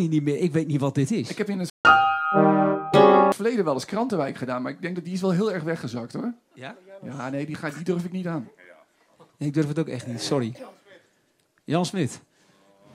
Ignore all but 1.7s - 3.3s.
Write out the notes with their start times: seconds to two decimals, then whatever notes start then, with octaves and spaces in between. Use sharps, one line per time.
1.85 G5 D#6 F6
2.34 D#3 G3
2.94 G3 C4 C#4 F#4 G#4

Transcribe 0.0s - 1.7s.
hier niet meer. Ik weet niet wat dit is. Ik heb in het